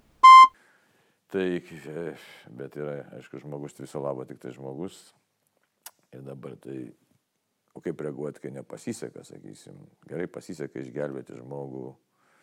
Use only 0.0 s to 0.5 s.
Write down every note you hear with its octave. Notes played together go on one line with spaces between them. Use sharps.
C6